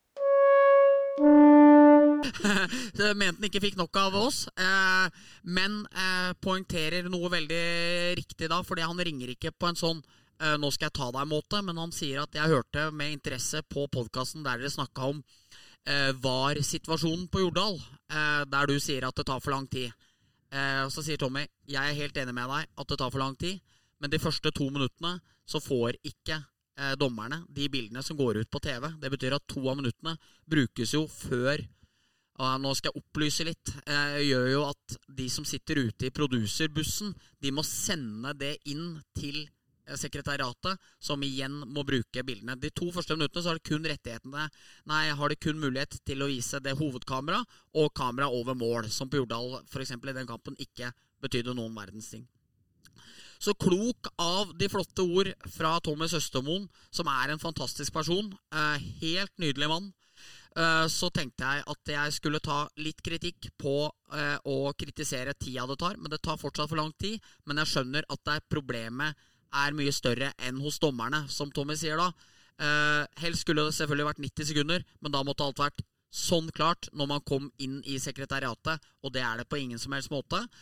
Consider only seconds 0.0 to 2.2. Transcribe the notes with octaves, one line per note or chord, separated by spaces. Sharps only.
C#5
D4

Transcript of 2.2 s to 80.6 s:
Så Mente han ikke fikk nok av oss. Eh, men eh, poengterer noe veldig riktig da, fordi han ringer ikke på en sånn eh, 'nå skal jeg ta deg'-måte, men han sier at 'jeg hørte med interesse på podkasten der dere snakka om eh, var situasjonen på Jordal, eh, der du sier at det tar for lang tid. Eh, og Så sier Tommy jeg er helt enig med deg at det tar for lang tid, men de første to minuttene så får ikke eh, dommerne de bildene som går ut på TV. Det betyr at to av minuttene brukes jo før og nå skal jeg opplyse litt. Eh, gjør jo at de som sitter ute i produserbussen, de må sende det inn til eh, sekretariatet, som igjen må bruke bildene. De to første minuttene så har det kun rettighetene Nei, har de kun mulighet til å vise det hovedkamera og kamera over mål, som på Jordal f.eks. i den kampen ikke betydde noen verdens ting. Så klok av de flotte ord fra Thomas Østermoen, som er en fantastisk person. Eh, helt nydelig mann. Eh, så tenkte jeg at jeg skulle ta litt kritikk på eh, å kritisere tida det tar. Men det tar fortsatt for lang tid. Men jeg skjønner at det er problemet er mye større enn hos dommerne, som Tommy sier da. Helst skulle det selvfølgelig vært 90 sekunder, men da måtte alt vært sånn klart når man kom inn i sekretariatet, og det er det på ingen som helst måte.